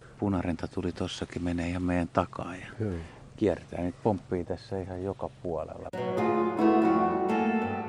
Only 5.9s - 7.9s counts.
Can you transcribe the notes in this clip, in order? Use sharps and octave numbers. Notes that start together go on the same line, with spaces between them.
B2 F#3
D2 F4 G#4
A3 B3 E4 F#4
F2 G3 F#4
A3 A#3 A4 F#5 G#5
G2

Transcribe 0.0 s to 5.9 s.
Punarinta tuli tossakin, menee ihan meidän takaa ja Joo. kiertää. Niitä pomppii tässä ihan joka puolella.